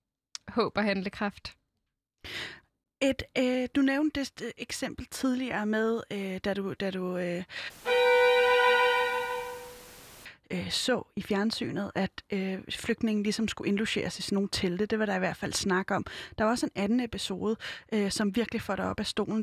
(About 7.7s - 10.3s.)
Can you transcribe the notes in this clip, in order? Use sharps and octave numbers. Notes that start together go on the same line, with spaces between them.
B4 G5 A#5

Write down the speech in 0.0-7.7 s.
håb og handlekraft. Et, øh, du nævnte et eksempel tidligere med, øh, da du, da du øh,